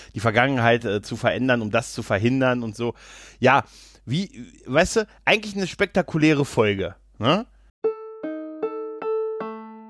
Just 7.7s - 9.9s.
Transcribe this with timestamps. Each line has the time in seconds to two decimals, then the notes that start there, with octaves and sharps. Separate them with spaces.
7.84 A4
8.23 D#4
8.63 A4
9.02 A4
9.40 A3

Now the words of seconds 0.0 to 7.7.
die Vergangenheit äh, zu verändern, um das zu verhindern und so. Ja, wie, weißt du, eigentlich eine spektakuläre Folge. Ne?